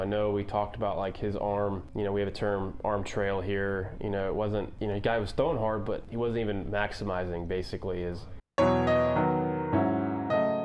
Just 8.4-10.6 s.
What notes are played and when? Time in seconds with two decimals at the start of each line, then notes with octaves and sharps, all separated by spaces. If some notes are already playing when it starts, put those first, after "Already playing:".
8.58 E2 B2 F#3 C#5
8.87 D#5
9.16 D#3 F#3 B3
9.72 G#2 F#3 C#4 E4
10.29 C#3 F#3 A3 D#5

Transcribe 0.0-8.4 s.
I know we talked about like his arm. You know, we have a term arm trail here. You know, it wasn't. You know, the guy was throwing hard, but he wasn't even maximizing basically his